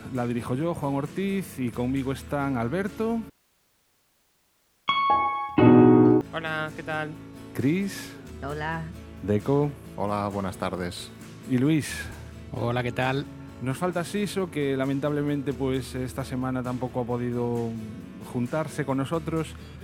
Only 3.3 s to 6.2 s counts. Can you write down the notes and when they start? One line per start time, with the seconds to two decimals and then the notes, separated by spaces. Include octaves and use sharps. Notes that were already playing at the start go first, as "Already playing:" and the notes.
4.89 C#6
5.10 G#5
5.58 A1 B2 D4 D#4 F#4 G#4